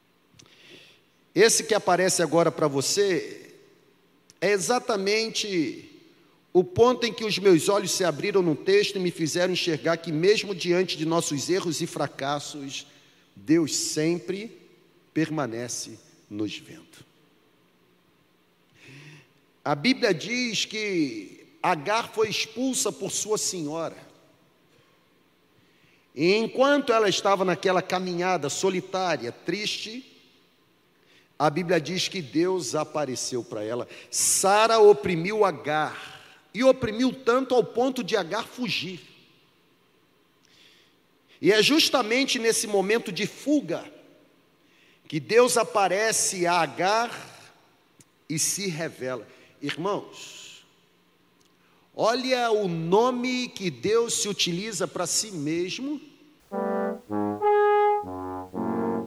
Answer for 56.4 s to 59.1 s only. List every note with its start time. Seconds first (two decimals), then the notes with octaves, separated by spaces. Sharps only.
56.52 G3 A3 B3 B4
57.09 G#2
57.41 G#4
58.04 F#2
58.54 F#2 A2 C3 A#3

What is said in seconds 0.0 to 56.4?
Esse que aparece agora para você é exatamente o ponto em que os meus olhos se abriram no texto e me fizeram enxergar que, mesmo diante de nossos erros e fracassos, Deus sempre permanece nos vendo. A Bíblia diz que Agar foi expulsa por sua senhora. E enquanto ela estava naquela caminhada solitária, triste, a Bíblia diz que Deus apareceu para ela. Sara oprimiu Agar e oprimiu tanto ao ponto de Agar fugir. E é justamente nesse momento de fuga que Deus aparece a Agar e se revela. Irmãos, olha o nome que Deus se utiliza para si mesmo,